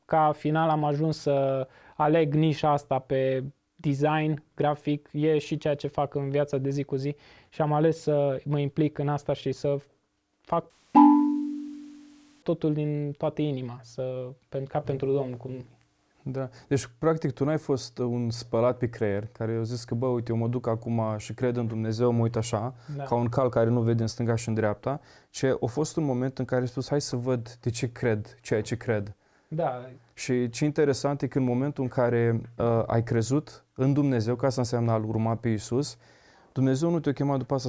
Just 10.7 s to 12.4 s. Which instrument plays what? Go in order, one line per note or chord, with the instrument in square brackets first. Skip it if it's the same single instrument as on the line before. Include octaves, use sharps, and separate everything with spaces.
[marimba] B3 D4 G#5 A5 B5